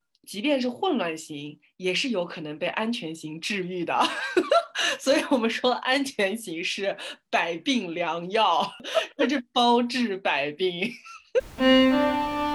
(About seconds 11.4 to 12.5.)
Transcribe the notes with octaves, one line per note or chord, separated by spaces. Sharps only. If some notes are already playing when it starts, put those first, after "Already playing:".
C4
D4